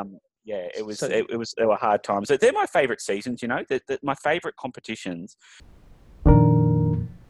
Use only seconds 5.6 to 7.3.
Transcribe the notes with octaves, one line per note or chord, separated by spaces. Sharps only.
F2 A#2 D#3 D4 A#4